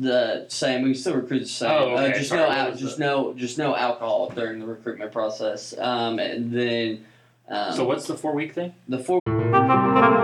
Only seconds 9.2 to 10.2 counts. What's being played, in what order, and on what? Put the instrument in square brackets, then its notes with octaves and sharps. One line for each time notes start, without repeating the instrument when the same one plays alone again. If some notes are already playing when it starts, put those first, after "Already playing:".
[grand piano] A2
A#2
[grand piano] C3 [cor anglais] G4
[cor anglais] C4
[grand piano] G3
A#3
[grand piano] A3 [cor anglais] C4
[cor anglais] A#3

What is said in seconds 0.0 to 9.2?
the same. We still recruit the same. Oh, okay. uh, just Sorry, no al- just the- no just no alcohol during the recruitment process. Um, and then um, so, what's the four week thing? the four